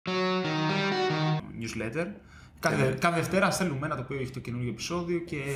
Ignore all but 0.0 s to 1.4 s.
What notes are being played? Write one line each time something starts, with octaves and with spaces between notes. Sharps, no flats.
F#3
D#3
G3
F#4
D#3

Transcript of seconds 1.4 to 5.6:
newsletter. Κάθε, Ναι. κάθε Δευτέρα στέλνουμε ένα το οποίο έχει το καινούργιο επεισόδιο και